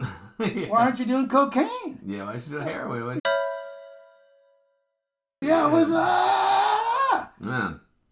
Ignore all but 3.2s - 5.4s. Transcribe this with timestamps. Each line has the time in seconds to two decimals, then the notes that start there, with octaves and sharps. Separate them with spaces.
3.25 C#5 E5 B5 F6 G6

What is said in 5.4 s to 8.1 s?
Yeah, it was ah! Man.